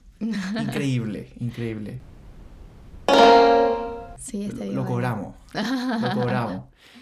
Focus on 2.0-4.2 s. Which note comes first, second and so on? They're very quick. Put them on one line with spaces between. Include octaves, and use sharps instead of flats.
C#4 A#4 A#3 C4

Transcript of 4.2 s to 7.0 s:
Sí, lo, lo cobramos, lo cobramos.